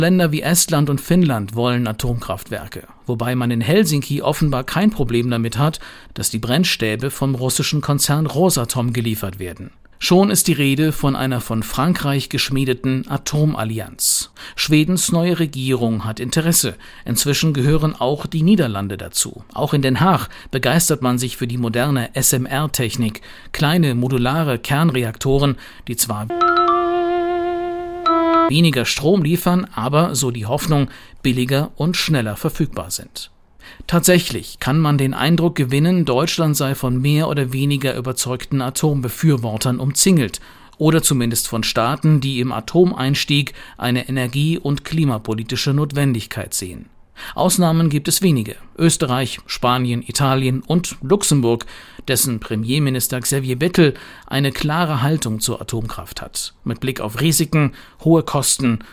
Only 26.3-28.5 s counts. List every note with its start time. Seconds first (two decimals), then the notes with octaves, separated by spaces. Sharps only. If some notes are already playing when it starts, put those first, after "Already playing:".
Already playing: F4
26.41 E6
26.48 F6
26.57 E6
26.68 D6
28.06 E4 E6
28.34 E6